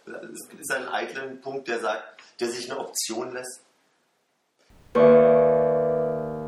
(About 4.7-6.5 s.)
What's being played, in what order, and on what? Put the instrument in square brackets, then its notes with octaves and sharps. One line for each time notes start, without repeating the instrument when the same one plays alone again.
[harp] D#2 C#6 [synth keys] B4 D5 E5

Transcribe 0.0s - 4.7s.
Ist, ist da ein eitlen Punkt, der sagt, der sich eine Option lässt?